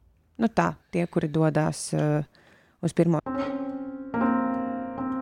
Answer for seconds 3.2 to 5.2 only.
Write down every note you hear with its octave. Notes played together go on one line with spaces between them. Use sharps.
C4
C#4
C4
A#3
C4
C4